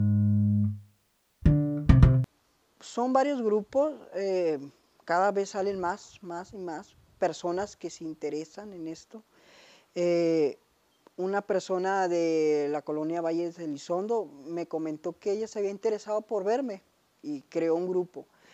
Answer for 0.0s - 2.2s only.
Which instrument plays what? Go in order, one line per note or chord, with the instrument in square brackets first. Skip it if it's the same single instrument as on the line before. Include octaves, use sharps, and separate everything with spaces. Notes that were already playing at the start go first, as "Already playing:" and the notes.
Already playing: [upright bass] G#2
D3
C3
C3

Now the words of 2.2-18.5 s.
son varios grupos, eh, cada vez salen más, más y más, personas que se interesan en esto. Eh, una persona de la colonia Valles de Elizondo me comentó que ella se había interesado por verme y creó un grupo.